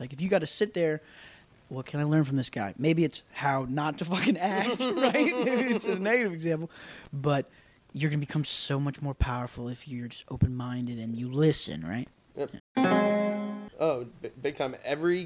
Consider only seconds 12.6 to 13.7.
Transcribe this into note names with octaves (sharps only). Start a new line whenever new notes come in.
C4
F#3
G#3